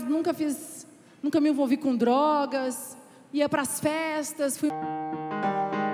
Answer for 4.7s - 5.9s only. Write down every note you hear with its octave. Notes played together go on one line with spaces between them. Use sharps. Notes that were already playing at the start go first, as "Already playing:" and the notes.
Already playing: D#3
D#3
D#3
G#3
D#3 G3
D#3 G#3